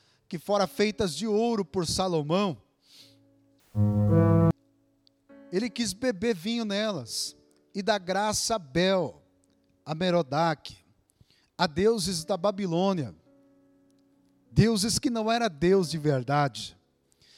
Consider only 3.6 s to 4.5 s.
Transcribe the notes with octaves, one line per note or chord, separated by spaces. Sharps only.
G#2
E3